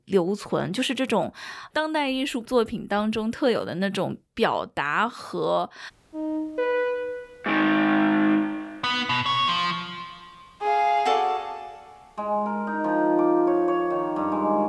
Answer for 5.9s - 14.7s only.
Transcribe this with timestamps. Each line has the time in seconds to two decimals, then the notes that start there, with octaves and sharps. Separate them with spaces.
6.14 D#4
6.58 B4
7.46 G#2 D#3
8.84 B3
9.09 B2
9.26 C#5
9.47 F3
10.61 G#4 F5
11.05 F#4 A4 D5
12.17 G#3
12.46 A#4
12.67 D#4
12.84 F3
13.19 D6
13.47 C#5
13.68 C#5
13.90 D#3
14.16 G2
14.32 G#3